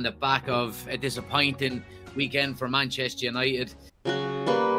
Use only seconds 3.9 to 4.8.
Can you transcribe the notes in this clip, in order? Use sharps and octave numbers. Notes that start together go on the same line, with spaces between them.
C#3 F#3 F#4
G3 A#3 B4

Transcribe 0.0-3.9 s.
the back of a disappointing weekend for Manchester United,